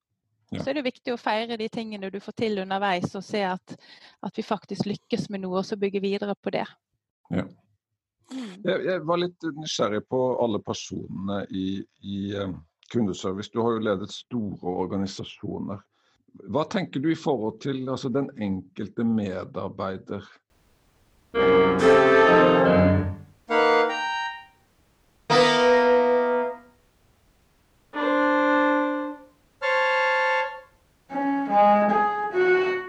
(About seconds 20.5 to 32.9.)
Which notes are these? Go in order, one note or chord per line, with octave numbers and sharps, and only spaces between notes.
C2 F#2 A#3
C#3 A3 C4 G4 A4
C3 D#3 F3 D#4
F#2 D3 G#3
A#3 D#4 B4 F5 F#5
G5 A#5
A#3 B3 E4
D4 C5
C5 C#5 A5 F6
C#4
G#3
G#4
F#4